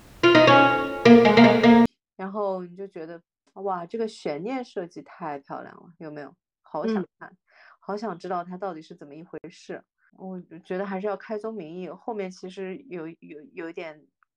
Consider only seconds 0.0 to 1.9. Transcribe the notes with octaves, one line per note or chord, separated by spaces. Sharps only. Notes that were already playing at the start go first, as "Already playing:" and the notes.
F4
D#4
C#4
A#3
G#3
A#3
G#3
A#3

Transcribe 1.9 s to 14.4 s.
然后你就觉得哇，这个悬念设计太漂亮了，有没有？好想看，好想知道它到底是怎么一回事。我觉得还是要开宗明义，后面其实有有有一点